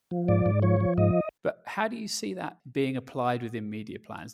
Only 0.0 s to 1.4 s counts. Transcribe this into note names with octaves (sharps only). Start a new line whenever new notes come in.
F3
G#2 D5
G#2
F3 C#5
F3
G#2 D#5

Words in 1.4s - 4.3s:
But how do you see that being applied within media plans?